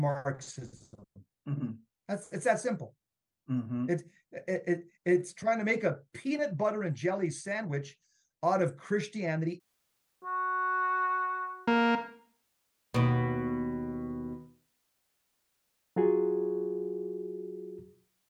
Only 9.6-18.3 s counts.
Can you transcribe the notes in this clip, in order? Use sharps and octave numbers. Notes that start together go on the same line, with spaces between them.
F#4
A#3
D#2 B2
F#3 F4 F#4 G#4